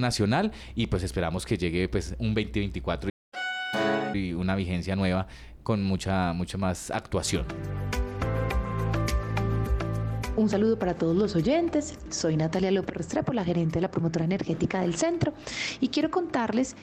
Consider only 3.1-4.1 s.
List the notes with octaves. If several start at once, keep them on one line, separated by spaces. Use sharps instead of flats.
F#5
A2 C#3 G#3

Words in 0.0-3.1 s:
nacional y pues esperamos que llegue pues un 2024